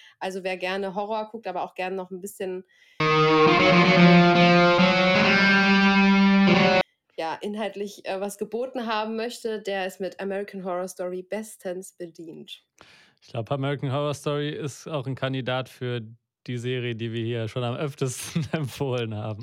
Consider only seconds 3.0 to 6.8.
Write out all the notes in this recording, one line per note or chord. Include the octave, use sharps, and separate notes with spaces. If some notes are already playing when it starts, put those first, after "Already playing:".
Already playing: D#3
F3
F#3
F3
F#3
F3
F3
F#3
G#3
G3
F3
F#3